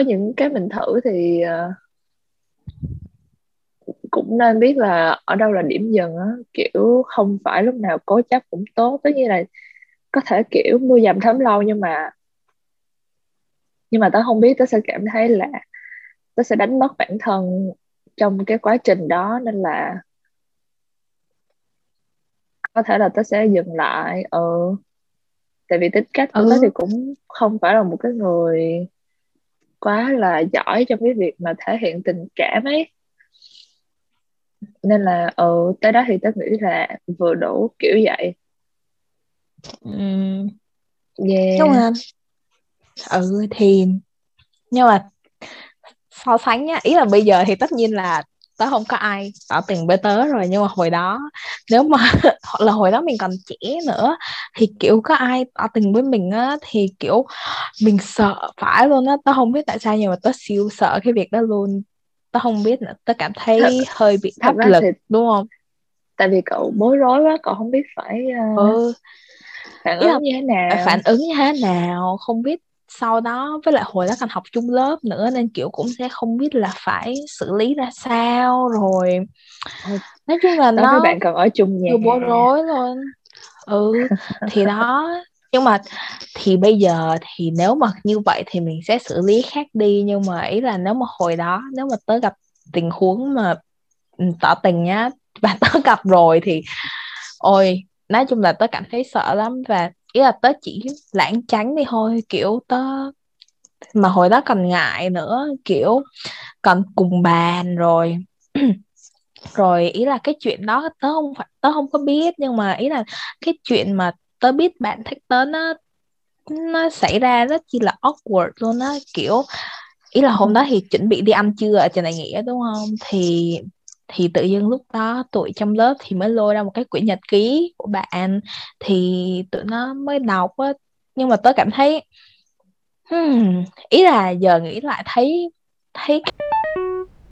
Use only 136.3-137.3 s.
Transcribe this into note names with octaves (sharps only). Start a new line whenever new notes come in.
D5
A5
D#5
F#4